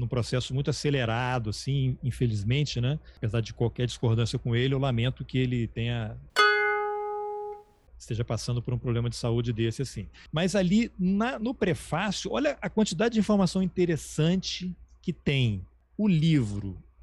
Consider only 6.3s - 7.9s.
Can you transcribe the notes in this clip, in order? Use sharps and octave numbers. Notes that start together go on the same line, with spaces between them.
G#4 F#6